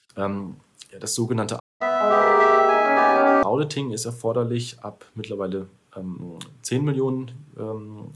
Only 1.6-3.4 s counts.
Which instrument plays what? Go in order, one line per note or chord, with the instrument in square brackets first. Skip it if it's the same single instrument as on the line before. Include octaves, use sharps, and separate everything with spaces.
[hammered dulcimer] B3 [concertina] E5
[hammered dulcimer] G#3
[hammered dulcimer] B3 [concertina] G4
[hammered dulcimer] A#3
[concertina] E5
G#5
[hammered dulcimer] D#4
C#4
[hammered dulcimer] B3 [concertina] G4
[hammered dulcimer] C#4
[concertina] G4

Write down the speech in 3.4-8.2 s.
Auditing ist erforderlich ab mittlerweile ähm, 10 Millionen ähm,